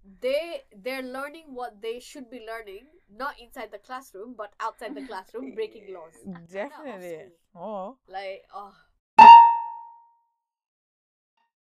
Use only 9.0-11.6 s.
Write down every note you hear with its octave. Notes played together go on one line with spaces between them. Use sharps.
A5 A#5